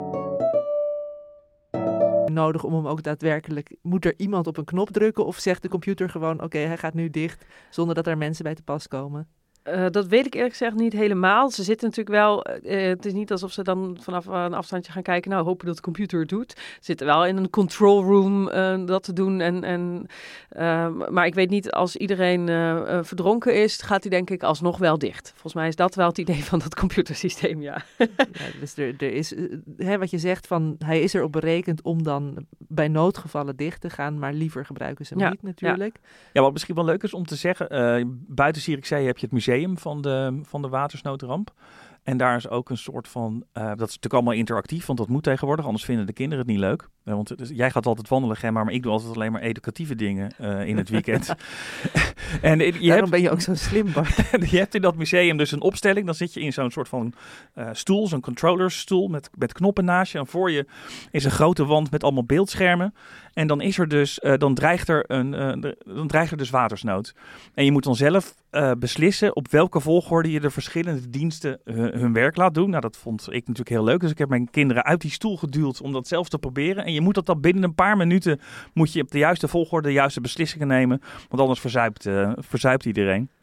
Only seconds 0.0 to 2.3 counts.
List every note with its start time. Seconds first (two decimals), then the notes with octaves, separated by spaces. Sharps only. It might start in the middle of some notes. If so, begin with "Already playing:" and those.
Already playing: F#2 D3 F#3
0.14 C#5
0.40 E5
0.53 D5
1.74 A2 F#3 E5
1.87 E5
2.00 D5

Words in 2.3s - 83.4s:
nodig om hem ook daadwerkelijk... Moet er iemand op een knop drukken of zegt de computer gewoon... oké, okay, hij gaat nu dicht, zonder dat er mensen bij te pas komen? Uh, dat weet ik eerlijk gezegd niet helemaal. Ze zitten natuurlijk wel. Uh, het is niet alsof ze dan vanaf een afstandje gaan kijken. Nou, hopen dat de computer het doet. Ze zitten wel in een control room uh, dat te doen. En, en, maar ik weet niet, als iedereen verdronken is, gaat hij denk ik alsnog wel dicht. Volgens mij is dat wel het idee van dat computersysteem, ja. ja dus er, er is, hè, wat je zegt, van hij is erop berekend om dan bij noodgevallen dicht te gaan. Maar liever gebruiken ze hem ja, niet natuurlijk. Ja. ja. wat misschien wel leuk is om te zeggen. buiten Zierikzee heb je het museum van de, van de watersnoodramp. En daar is ook een soort van, uh, dat is natuurlijk allemaal interactief, want dat moet tegenwoordig, anders vinden de kinderen het niet leuk. Want dus, jij gaat altijd wandelen, Gemma, maar ik doe altijd alleen maar educatieve dingen uh, in het weekend. en je Daarom hebt, ben je ook zo slim, Bart. je hebt in dat museum dus een opstelling, dan zit je in zo'n soort van stoel, zo'n controllerstoel met, met knoppen naast je. En voor je is een grote wand met allemaal beeldschermen. En dan is er dus, dan dreigt er, een, dan dreigt er dus watersnood. En je moet dan zelf beslissen op welke volgorde je de verschillende diensten hun werk laat doen. Nou, dat vond ik natuurlijk heel leuk. Dus ik heb mijn kinderen uit die stoel geduwd om dat zelf te proberen. En je moet dat dan binnen een paar minuten, moet je op de juiste volgorde de juiste beslissingen nemen. Want anders verzuipt, verzuipt iedereen.